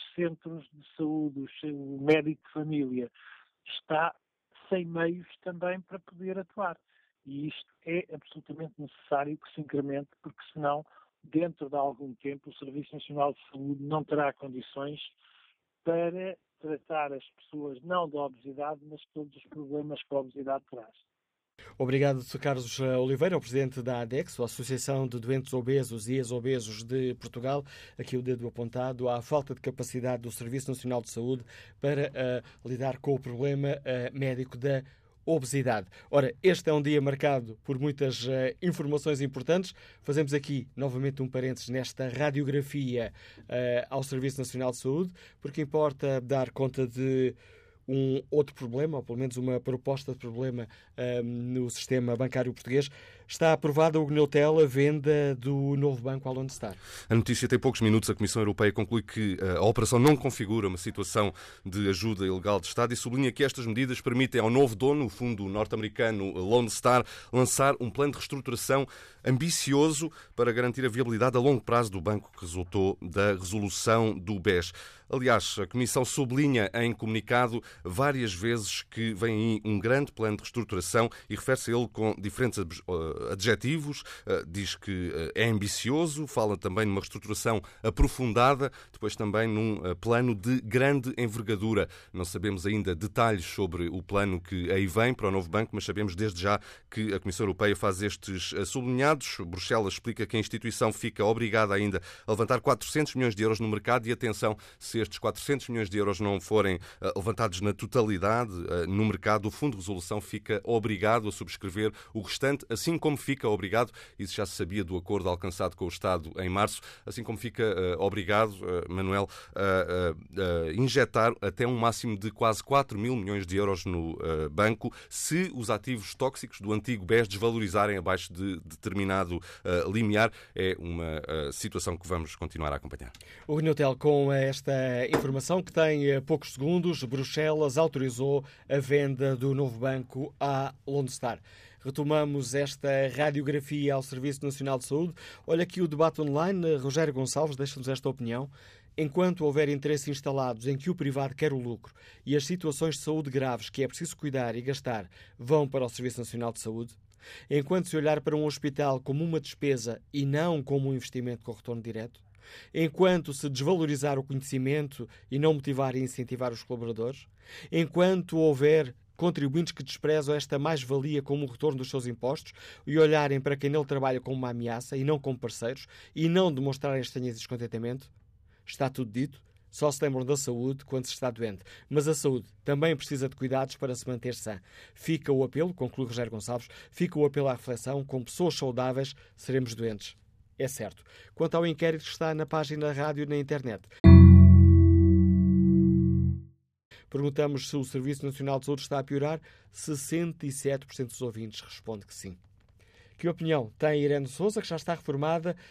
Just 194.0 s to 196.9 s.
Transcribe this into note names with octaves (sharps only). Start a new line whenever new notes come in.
F2 C3 F#3 E4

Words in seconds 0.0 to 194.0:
centros de saúde, o médico de família está sem meios também para poder atuar. E isto é absolutamente necessário que se incremente, porque senão dentro de algum tempo, o Serviço Nacional de Saúde não terá condições para tratar as pessoas não da obesidade, mas todos os problemas que a obesidade traz. Obrigado. Carlos Oliveira, o presidente da ADEX, a Associação de Doentes Obesos e Ex-Obesos de Portugal. Aqui o dedo apontado à falta de capacidade do Serviço Nacional de Saúde para uh, lidar com o problema uh, médico da obesidade. Ora, este é um dia marcado por muitas uh, informações importantes. Fazemos aqui novamente um parênteses nesta radiografia uh, ao Serviço Nacional de Saúde, porque importa dar conta de um outro problema, ou pelo menos uma proposta de problema um, no sistema bancário português. Está aprovada o Neutel a venda do novo banco ao Lone Star. A notícia tem poucos minutos. A Comissão Europeia conclui que uh, a operação não configura uma situação de ajuda ilegal de Estado e sublinha que estas medidas permitem ao novo dono, o fundo norte-americano Lone Star, lançar um plano de reestruturação ambicioso para garantir a viabilidade a longo prazo do banco que resultou da resolução do BES. Aliás, a Comissão sublinha em comunicado várias vezes que vem aí um grande plano de reestruturação e refere-se a ele com diferentes adjetivos. Eh, diz que eh, é ambicioso, fala também numa reestruturação aprofundada, depois também num eh, plano de grande envergadura. Não sabemos ainda detalhes sobre o plano que aí vem para o novo banco, mas sabemos desde já que a Comissão Europeia faz estes sublinhados. Bruxelas explica que a instituição fica obrigada ainda a levantar 400 milhões de euros no mercado e atenção, se estes 400 milhões de euros não forem levantados na totalidade eh, no mercado, o Fundo de Resolução fica obrigado a subscrever o restante, assim como fica obrigado, isso já se sabia do acordo alcançado com o Estado em março, assim como fica uh, obrigado, uh, Manuel, a injetar até um máximo de quase 4 mil milhões de euros no banco se os ativos tóxicos do antigo BES desvalorizarem abaixo de determinado limiar. É uma situação que vamos continuar a acompanhar. O Neutel, com esta informação que tem poucos segundos, Bruxelas Bruxelas autorizou a venda do novo banco à Lone Star. Retomamos esta radiografia ao Serviço Nacional de Saúde. Olha aqui o debate online. Rogério Gonçalves deixa-nos esta opinião. Enquanto houver interesses instalados em que o privado quer o lucro e as situações de saúde graves que é preciso cuidar e gastar vão para o Serviço Nacional de Saúde, enquanto se olhar para um hospital como uma despesa e não como um investimento com retorno direto, enquanto se desvalorizar o conhecimento e não motivar e incentivar os colaboradores, enquanto houver contribuintes que desprezam esta mais-valia como o retorno dos seus impostos e olharem para quem nele trabalha como uma ameaça e não como parceiros e não demonstrarem estranheza e descontentamento, Está tudo dito. Só se lembram da saúde quando se está doente. Mas a saúde também precisa de cuidados para se manter sã. Fica o apelo, conclui Rogério Gonçalves, fica o apelo à reflexão: com pessoas saudáveis seremos doentes. É certo. Quanto ao inquérito que está na página da rádio e na internet,